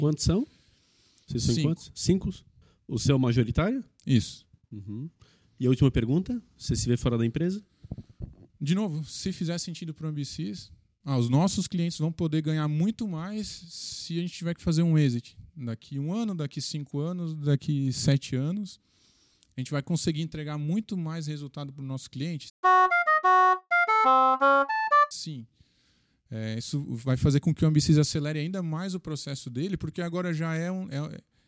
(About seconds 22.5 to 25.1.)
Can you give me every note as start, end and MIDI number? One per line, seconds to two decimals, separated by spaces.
22.64 22.85 66
22.91 23.02 77
23.07 23.17 75
23.24 23.53 66
23.71 23.83 77
23.88 24.04 69
24.05 24.34 60
24.41 24.62 61
24.69 24.87 81
24.91 25.03 74